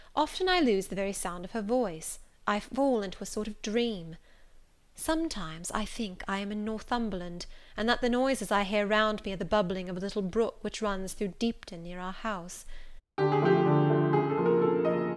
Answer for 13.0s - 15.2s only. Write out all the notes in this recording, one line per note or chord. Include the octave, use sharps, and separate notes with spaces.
D3 G4
G#4
F3 A3 G4
D3
F3 A3
C#3 G#4
A4
F3 A#3
A#4
C#3 A4
F3 A#3 D#5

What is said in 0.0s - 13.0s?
often I lose the very sound of her voice. I fall into a sort of dream. Sometimes I think I am in Northumberland, and that the noises I hear round me are the bubbling of a little brook which runs through Deepden near our house.